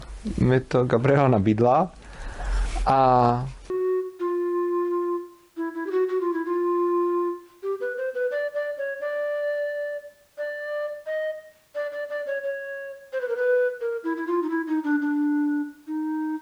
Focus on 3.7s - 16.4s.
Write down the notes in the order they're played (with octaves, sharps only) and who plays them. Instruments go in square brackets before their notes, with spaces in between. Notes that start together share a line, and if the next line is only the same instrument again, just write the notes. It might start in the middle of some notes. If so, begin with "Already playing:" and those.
Already playing: [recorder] F#4
F4
E4
E4
G4
F#4
F#4
F4
E4
F4
G4
B4
C5
B4
D5
D5
C#5
D5
D5
D#5
D5
D5
D5
C#5
C#5
C5
B4
A#4
B4
A#4
E4
E4
F4
D#4
E4
D#4
D4
D4
D#4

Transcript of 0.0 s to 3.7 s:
mi to Gabriela nabídla a